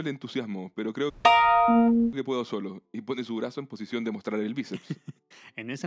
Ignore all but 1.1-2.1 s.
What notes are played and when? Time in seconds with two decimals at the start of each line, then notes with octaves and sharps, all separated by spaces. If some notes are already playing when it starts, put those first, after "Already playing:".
1.25 A#4 F5 D#6
1.69 A#3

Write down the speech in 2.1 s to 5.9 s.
que puedo solo. Y pone su brazo en posición de mostrar el bíceps. En ese